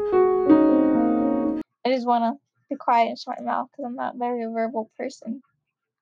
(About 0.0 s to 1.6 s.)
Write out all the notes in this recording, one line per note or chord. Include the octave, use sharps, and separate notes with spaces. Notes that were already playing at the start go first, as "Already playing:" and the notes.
Already playing: G#4
F#4
C#4
D#4
C4
A#3
C#4
D#4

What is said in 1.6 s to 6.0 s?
I just want to be quiet and shut my mouth because I'm not a very verbal person.